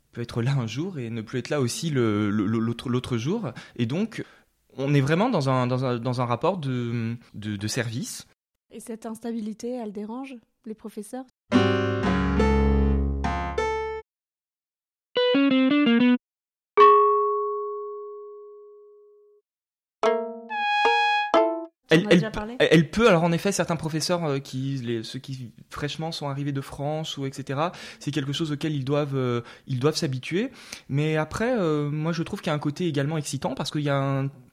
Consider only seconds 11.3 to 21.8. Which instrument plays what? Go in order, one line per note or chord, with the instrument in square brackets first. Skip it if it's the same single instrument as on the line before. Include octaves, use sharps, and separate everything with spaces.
[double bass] G#2 [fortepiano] G3 C4 F#4
[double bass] C#2 [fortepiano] F#2 C#3
[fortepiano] G#2 A4
F2
A4
[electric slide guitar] B4
C#4
C4
D4
A#3
B3
[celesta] G#4 C#6
[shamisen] A3 A#3
[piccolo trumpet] G#5
[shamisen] A#4
E4 F4 A4